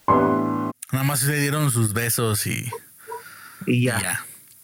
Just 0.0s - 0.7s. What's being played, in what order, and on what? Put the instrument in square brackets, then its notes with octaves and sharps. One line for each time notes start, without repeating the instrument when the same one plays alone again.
[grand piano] A2 E3 G3 B3 D4 [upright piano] C6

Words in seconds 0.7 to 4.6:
Nada más se dieron sus besos y, y ya.